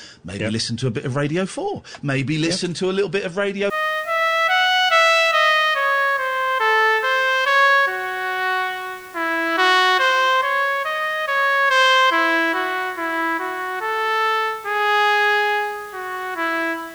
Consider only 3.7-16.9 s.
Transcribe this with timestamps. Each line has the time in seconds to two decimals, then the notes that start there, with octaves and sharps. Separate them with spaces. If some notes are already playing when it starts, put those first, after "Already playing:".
Already playing: D#5
4.07 E5
4.49 F#5
4.91 E5
5.33 D#5
5.76 C#5
6.18 C5
6.60 A4
7.04 C5
7.46 C#5
7.88 F#4
9.15 E4
9.58 F#4
9.99 C5
10.42 C#5
10.85 D#5
11.28 C#5
11.70 C5
12.11 E4
12.54 F#4
12.97 E4
13.39 F#4
13.81 A4
14.67 G#4
15.94 F#4
16.36 E4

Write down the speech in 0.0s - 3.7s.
maybe Yep. listen to a bit of radio 4 maybe listen to a little bit of radio